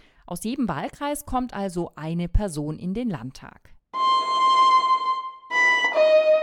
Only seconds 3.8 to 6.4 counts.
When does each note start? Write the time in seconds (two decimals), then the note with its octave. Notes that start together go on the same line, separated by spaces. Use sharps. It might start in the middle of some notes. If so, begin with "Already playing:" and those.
3.97 C6
5.52 B5
5.94 D#5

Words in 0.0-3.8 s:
Aus jedem Wahlkreis kommt also eine Person in den Landtag.